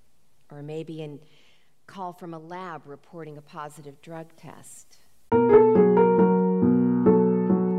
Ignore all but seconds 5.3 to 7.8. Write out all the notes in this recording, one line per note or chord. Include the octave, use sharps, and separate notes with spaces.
B2 A#4
G#4
A4
F#3 G#4
A#4
F#3 A#4
B2
F#3 A4
F#3